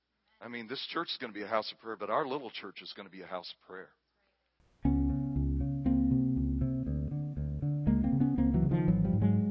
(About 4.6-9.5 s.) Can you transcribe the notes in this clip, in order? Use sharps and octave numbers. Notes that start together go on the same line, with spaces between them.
C#2 B3 C#4
C#3
C#2
C#3
C#2 A#3 C4
C3
C#2
C3
D2
D3
D2
D3
C#2 G#3 A#3
A#3 C4
C#3
B3 C#4
C#2 A#3 C4
E3 F#3
C#3
D#3 F3
G#1 E3 F#3
F3 G3
G#2
F#3 G#3